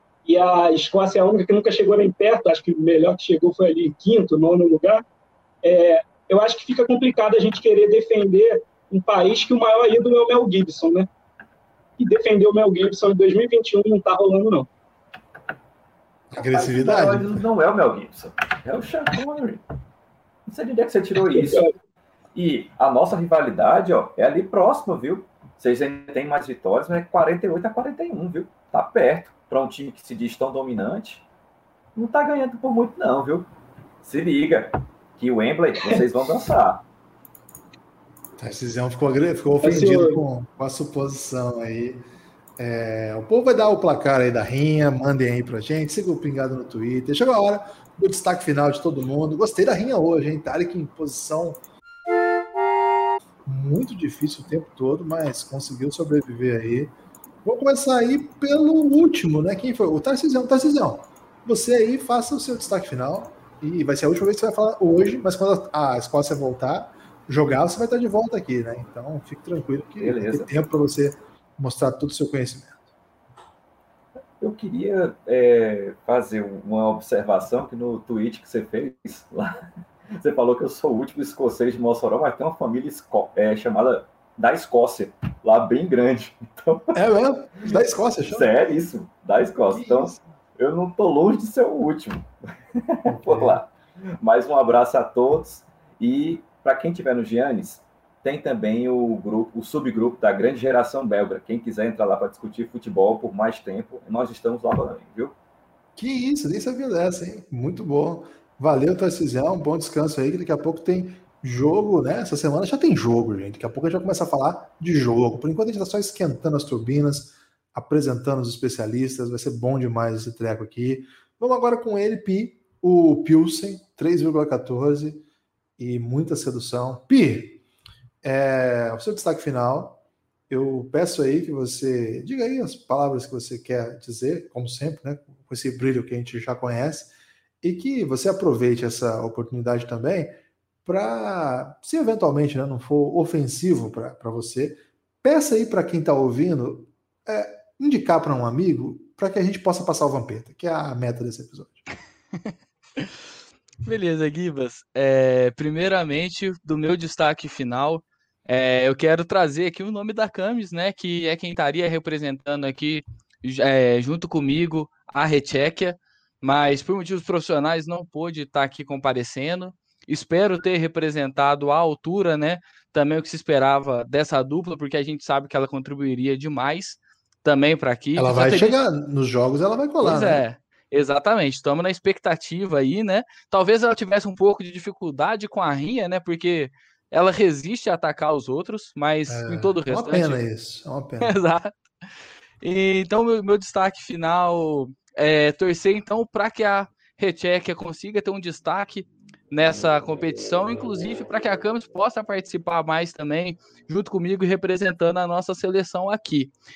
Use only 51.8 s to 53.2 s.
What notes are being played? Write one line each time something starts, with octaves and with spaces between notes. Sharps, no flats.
F6
F4 A4 F5 F6
G4 F5 G#5 A#5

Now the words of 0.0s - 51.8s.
E a Escócia é a única que nunca chegou nem perto, acho que o melhor que chegou foi ali quinto, nono lugar. É, eu acho que fica complicado a gente querer defender um país que o maior ídolo é o Mel Gibson, né? E defender o Mel Gibson em 2021 não tá rolando, não. Agressividade. Não é o Mel Gibson, é o Sean Connery. Não sei de onde é que você tirou isso. E a nossa rivalidade, ó, é ali próxima, viu? Vocês ainda têm mais vitórias, mas é 48 a 41, viu? Tá perto. Para um time que se diz tão dominante, não tá ganhando por muito, não, viu? Se liga, que o Wembley vocês vão dançar. Tarcísio ficou, ficou ofendido com, com, a suposição aí. É, o povo vai dar o placar aí da rinha, mandem aí pra gente, siga o Pingado no Twitter. Chegou a hora do destaque final de todo mundo. Gostei da rinha hoje, hein? Tarek em posição